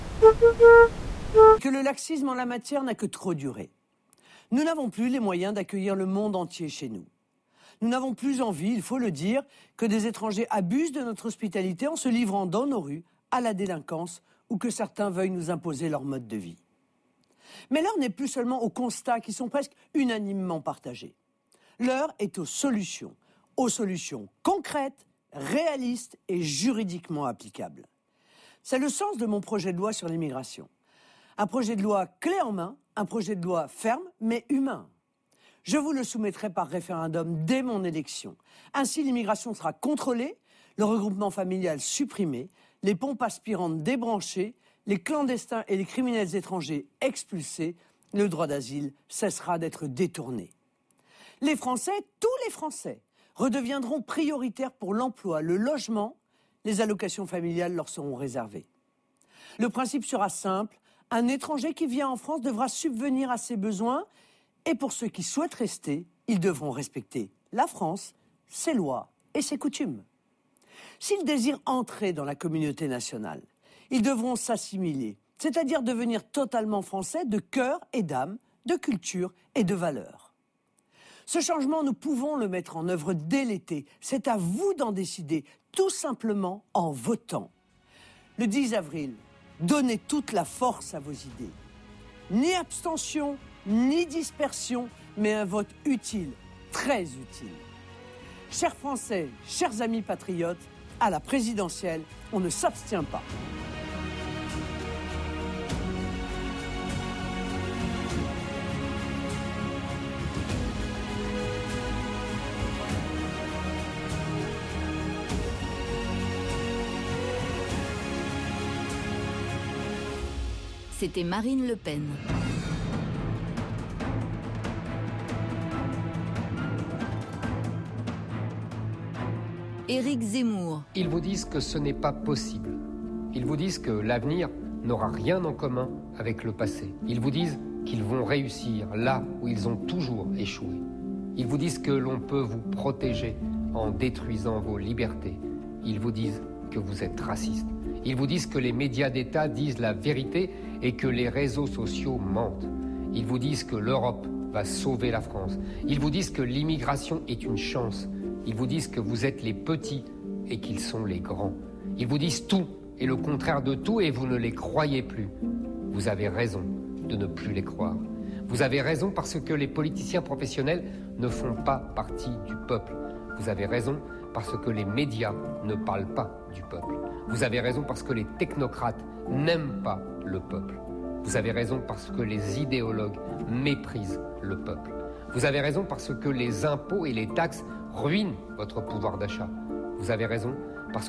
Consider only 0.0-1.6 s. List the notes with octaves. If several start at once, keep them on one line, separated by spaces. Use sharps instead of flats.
A4
A#4
A#4
A4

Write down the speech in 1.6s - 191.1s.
que le laxisme en la matière n'a que trop duré. Nous n'avons plus les moyens d'accueillir le monde entier chez nous. Nous n'avons plus envie, il faut le dire, que des étrangers abusent de notre hospitalité en se livrant dans nos rues à la délinquance ou que certains veuillent nous imposer leur mode de vie. Mais l'heure n'est plus seulement aux constats qui sont presque unanimement partagés. L'heure est aux solutions, aux solutions concrètes réaliste et juridiquement applicable. C'est le sens de mon projet de loi sur l'immigration. Un projet de loi clé en main, un projet de loi ferme mais humain. Je vous le soumettrai par référendum dès mon élection. Ainsi, l'immigration sera contrôlée, le regroupement familial supprimé, les pompes aspirantes débranchées, les clandestins et les criminels étrangers expulsés, le droit d'asile cessera d'être détourné. Les Français, tous les Français, redeviendront prioritaires pour l'emploi, le logement, les allocations familiales leur seront réservées. Le principe sera simple, un étranger qui vient en France devra subvenir à ses besoins et pour ceux qui souhaitent rester, ils devront respecter la France, ses lois et ses coutumes. S'ils désirent entrer dans la communauté nationale, ils devront s'assimiler, c'est-à-dire devenir totalement français de cœur et d'âme, de culture et de valeur. Ce changement, nous pouvons le mettre en œuvre dès l'été. C'est à vous d'en décider, tout simplement en votant. Le 10 avril, donnez toute la force à vos idées. Ni abstention, ni dispersion, mais un vote utile, très utile. Chers Français, chers amis patriotes, à la présidentielle, on ne s'abstient pas. C'était Marine Le Pen. Éric Zemmour. Ils vous disent que ce n'est pas possible. Ils vous disent que l'avenir n'aura rien en commun avec le passé. Ils vous disent qu'ils vont réussir là où ils ont toujours échoué. Ils vous disent que l'on peut vous protéger en détruisant vos libertés. Ils vous disent vous êtes raciste. Ils vous disent que les médias d'État disent la vérité et que les réseaux sociaux mentent. Ils vous disent que l'Europe va sauver la France. Ils vous disent que l'immigration est une chance. Ils vous disent que vous êtes les petits et qu'ils sont les grands. Ils vous disent tout et le contraire de tout et vous ne les croyez plus. Vous avez raison de ne plus les croire. Vous avez raison parce que les politiciens professionnels ne font pas partie du peuple. Vous avez raison parce que les médias ne parlent pas du peuple. Vous avez raison parce que les technocrates n'aiment pas le peuple. Vous avez raison parce que les idéologues méprisent le peuple. Vous avez raison parce que les impôts et les taxes ruinent votre pouvoir d'achat. Vous avez raison parce